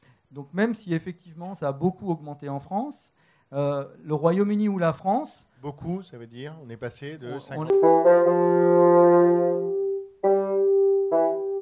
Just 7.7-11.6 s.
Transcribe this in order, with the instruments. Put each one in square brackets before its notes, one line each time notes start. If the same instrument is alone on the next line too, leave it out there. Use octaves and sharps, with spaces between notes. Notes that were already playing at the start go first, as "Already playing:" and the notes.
Already playing: [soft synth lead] G4
[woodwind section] E3
F3
F3
[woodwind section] G3 [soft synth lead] G4
[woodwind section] E3